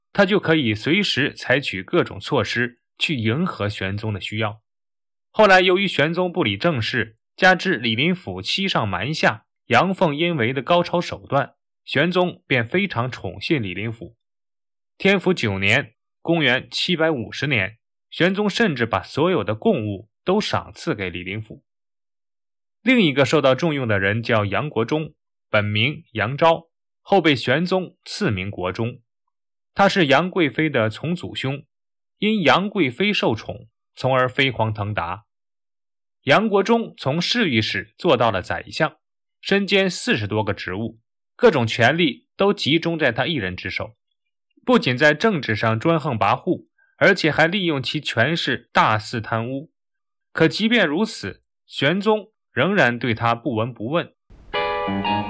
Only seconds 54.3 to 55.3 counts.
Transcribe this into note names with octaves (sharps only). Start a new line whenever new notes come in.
G#4 B4 D5
G2
G#2 G#5 A#5